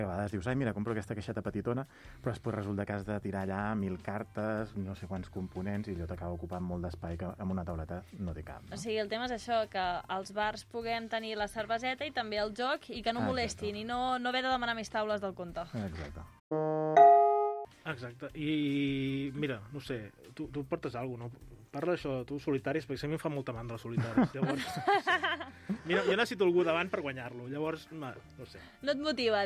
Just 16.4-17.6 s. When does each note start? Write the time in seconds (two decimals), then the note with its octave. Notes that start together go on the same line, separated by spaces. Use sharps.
16.51 D#3
16.97 G#4 F5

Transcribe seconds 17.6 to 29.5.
Exacte. I mira, no sé, tu, tu portes alguna cosa, no? Parla d'això, tu solitaris, perquè a mi em fa molta mandra els solitaris. Llavors, mira, jo necessito algú davant per guanyar-lo. Llavors, ma, no sé. No et motiva,